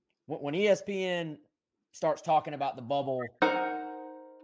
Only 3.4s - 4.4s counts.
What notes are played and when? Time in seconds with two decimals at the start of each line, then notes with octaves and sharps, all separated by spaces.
3.42 D#4 A#4 C5 F#5